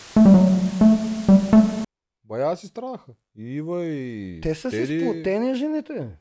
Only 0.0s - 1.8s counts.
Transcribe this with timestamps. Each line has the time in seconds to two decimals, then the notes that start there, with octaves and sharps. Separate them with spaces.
0.16 A3
0.25 G3
0.34 F#3
0.81 A3
1.29 G3
1.53 A3